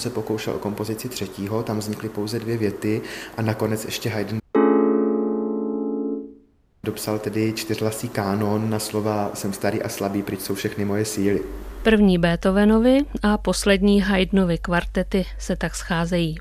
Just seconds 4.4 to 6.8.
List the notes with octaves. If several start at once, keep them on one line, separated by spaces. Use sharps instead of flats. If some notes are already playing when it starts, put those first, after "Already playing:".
A3 C#4 D4 F4 G#4 A4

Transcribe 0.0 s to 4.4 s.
se pokoušel o kompozici třetího, tam vznikly pouze dvě věty a nakonec ještě Haydn